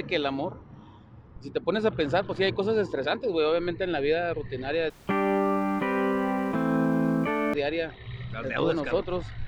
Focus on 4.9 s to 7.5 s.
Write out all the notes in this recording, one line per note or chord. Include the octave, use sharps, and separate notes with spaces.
G3 D4 G4
G3 C4 G4 B4
E3 A3 C4
A3 D4 A4 D5